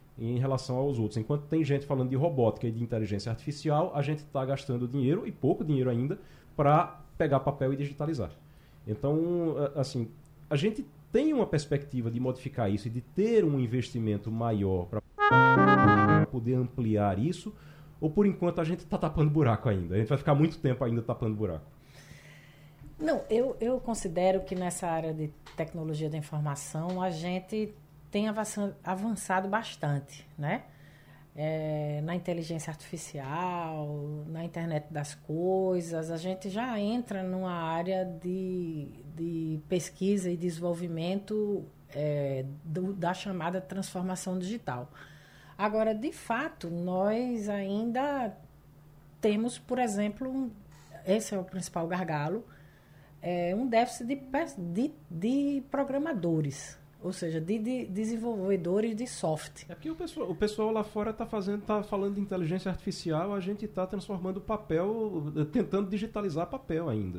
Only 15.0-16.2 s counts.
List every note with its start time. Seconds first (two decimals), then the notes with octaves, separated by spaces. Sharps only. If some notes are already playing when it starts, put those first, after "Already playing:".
15.20 G#4
15.30 C3 A#4
15.56 G3 D4 G4
15.66 G#4
15.76 G4
15.83 G#2 G#4
15.96 G4
16.07 D#3 G#4